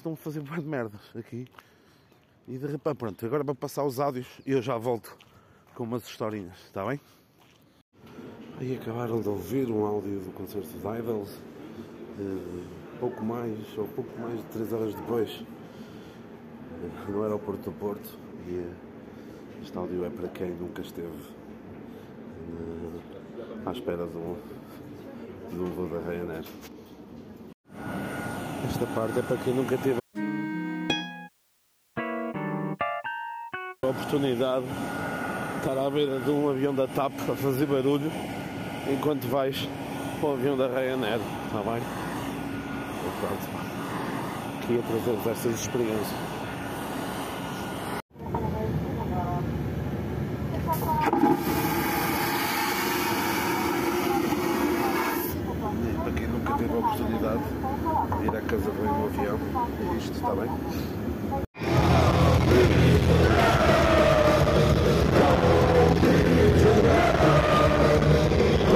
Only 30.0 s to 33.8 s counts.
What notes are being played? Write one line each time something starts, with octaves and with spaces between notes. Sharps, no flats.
D3 G#3 D#4
F3 B3
G#5
A#3 E4 B4 C#5 E5
D#3 F#3 G3 D4 A4
D5 E5 F5 G#5 D6
A5 A#5 G6
F#4 F#6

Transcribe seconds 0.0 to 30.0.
estão a fazer boas merdas aqui. E de repente, pronto, agora para passar os áudios eu já volto com umas historinhas, está bem? Aí acabaram de ouvir um áudio do concerto de Idols, uh, pouco mais, ou pouco mais de 3 horas depois, uh, no aeroporto do Porto. E uh, este áudio é para quem nunca esteve à espera do, do voo da Ryanair. Esta parte é para quem nunca teve